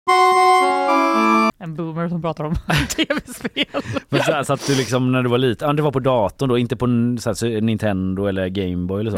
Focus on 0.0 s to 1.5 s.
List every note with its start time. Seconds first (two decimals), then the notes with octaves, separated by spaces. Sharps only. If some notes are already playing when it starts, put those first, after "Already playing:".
0.08 F#4 C6
0.35 F#4
0.61 C#4
0.88 E4 D6
1.14 A3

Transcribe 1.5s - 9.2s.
En boomer som pratar om tv-spel. Men så, här, så att du liksom när du var liten, ja, det var på datorn då, inte på så här, Nintendo eller Gameboy eller så?